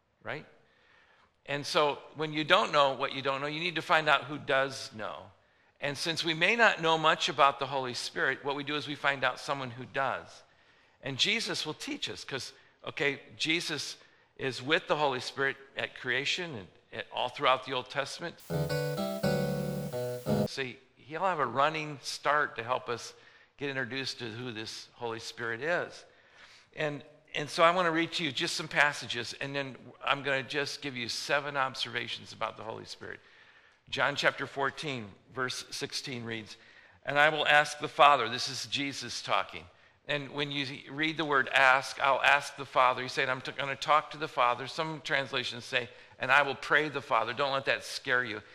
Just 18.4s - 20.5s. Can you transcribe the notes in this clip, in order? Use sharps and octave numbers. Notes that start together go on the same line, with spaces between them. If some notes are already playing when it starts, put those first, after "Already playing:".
E2 D3
D3 B4 C#5
G3 E4
D2 F#3 G3 B4 C#5
B2
D2 G#2 B2 A#3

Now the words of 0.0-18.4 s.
right? And so when you don't know what you don't know, you need to find out who does know. And since we may not know much about the Holy Spirit, what we do is we find out someone who does. And Jesus will teach us because, okay, Jesus is with the Holy Spirit at creation and all throughout the Old Testament.